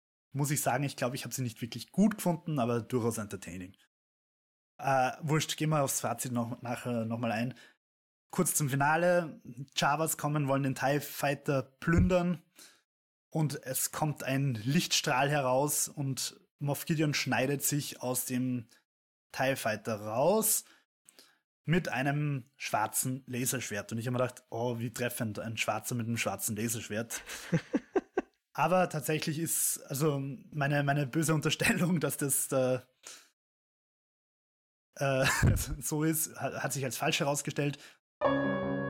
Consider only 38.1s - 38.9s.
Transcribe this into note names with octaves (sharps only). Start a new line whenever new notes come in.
D5
C#2 C#5
G3
C#2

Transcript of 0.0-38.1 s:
muss ich sagen, ich glaube, ich habe sie nicht wirklich gut gefunden, aber durchaus entertaining. Äh, wurscht, gehen wir aufs Fazit noch, nachher nochmal ein. Kurz zum Finale. Javas kommen, wollen den TIE Fighter plündern. Und es kommt ein Lichtstrahl heraus und Moff Gideon schneidet sich aus dem TIE Fighter raus mit einem schwarzen Laserschwert. Und ich habe mir gedacht, oh, wie treffend, ein Schwarzer mit einem schwarzen Laserschwert. Aber tatsächlich ist, also meine, meine böse Unterstellung, dass das der, äh, so ist, hat sich als falsch herausgestellt